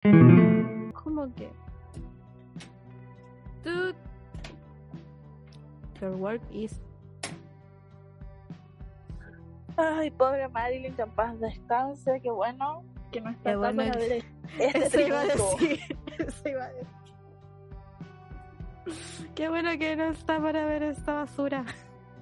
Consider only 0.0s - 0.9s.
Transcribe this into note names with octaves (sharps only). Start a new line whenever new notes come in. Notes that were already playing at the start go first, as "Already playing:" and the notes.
G#3
E3
B2
F3
A3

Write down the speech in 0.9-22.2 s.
como que... Dude, your work is... ay, pobre Marilyn, que en paz descanse, qué bueno que no está bueno para ver este Eso iba a decir. Eso iba a decir. Qué bueno que no está para ver esta basura.